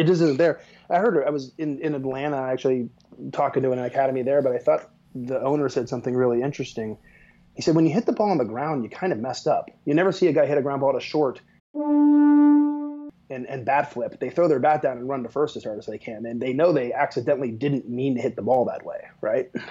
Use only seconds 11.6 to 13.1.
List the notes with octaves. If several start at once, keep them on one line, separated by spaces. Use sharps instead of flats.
D4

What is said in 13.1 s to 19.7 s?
and, and bat flip. They throw their bat down and run to first as hard as they can, and they know they accidentally didn't mean to hit the ball that way, right?